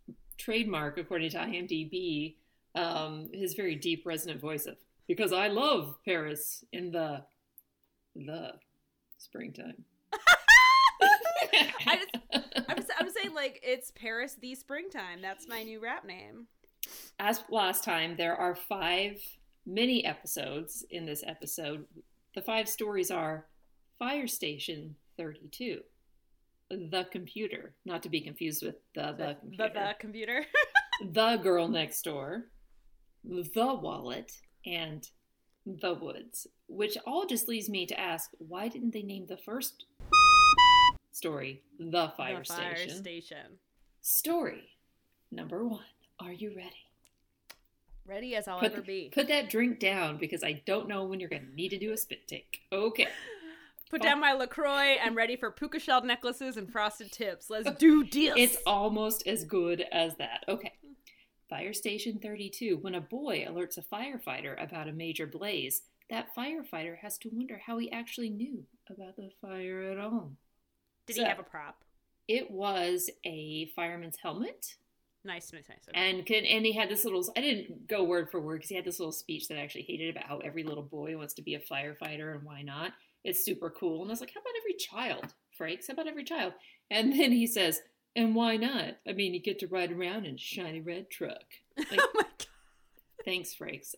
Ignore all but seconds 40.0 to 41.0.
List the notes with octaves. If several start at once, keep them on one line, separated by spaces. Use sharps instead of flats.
D#6
B5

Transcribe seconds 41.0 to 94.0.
story The Fire, the fire Station? station. Story number one. Are you ready? Ready as I'll Put, ever be. put that drink down because I don't know when you're going to need to do a spit take. Okay. Put down my La Croix. I'm ready for puka shell necklaces and frosted tips. Let's do this. It's almost as good as that. Okay. Fire Station 32. When a boy alerts a firefighter about a major blaze, that firefighter has to wonder how he actually knew about the fire at all. Did so- he have a prop? It was a fireman's helmet, Nice, nice, nice. Okay. and can, and he had this little. I didn't go word for word because he had this little speech that I actually hated about how every little boy wants to be a firefighter and why not. It's super cool, and I was like, how about every child, Frakes? How about every child? And then he says, and why not? I mean, you get to ride around in a shiny red truck. Like, oh my god. thanks, Frakes.